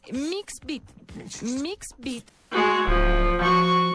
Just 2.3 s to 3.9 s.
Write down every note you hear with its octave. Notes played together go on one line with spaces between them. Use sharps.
G#3 F#4
D1 F3
F3 F#4 C#6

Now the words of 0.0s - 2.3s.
Mixbit. Mixbit.